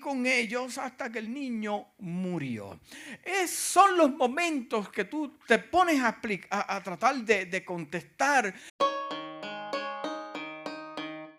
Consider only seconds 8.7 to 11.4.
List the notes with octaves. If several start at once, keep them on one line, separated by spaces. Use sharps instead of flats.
D#4 C#5
D#3
G#3
G#3 C#5
D#4
D#3
D#4
D#3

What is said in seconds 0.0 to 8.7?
con ellos hasta que el niño murió. Es, son los momentos que tú te pones a, tratar de, contestar